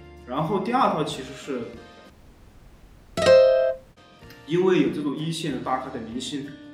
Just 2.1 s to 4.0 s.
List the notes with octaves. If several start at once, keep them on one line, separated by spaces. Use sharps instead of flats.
C5 D#5 E5